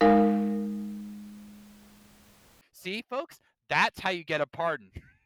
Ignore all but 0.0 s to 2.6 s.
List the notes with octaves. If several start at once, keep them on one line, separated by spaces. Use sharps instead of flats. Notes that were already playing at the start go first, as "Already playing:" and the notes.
G#3 D#4 A#4 F5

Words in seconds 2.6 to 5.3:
See, folks, that's how you get a pardon.